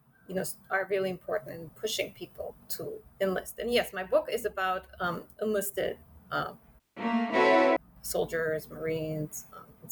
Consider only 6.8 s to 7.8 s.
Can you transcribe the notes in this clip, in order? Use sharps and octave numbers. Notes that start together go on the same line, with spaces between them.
A3 A#3
C4 E4 F#4 A4 B4 C#5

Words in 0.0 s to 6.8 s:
you know, are really important in pushing people to enlist. And yes, my book is about um, enlisted uh,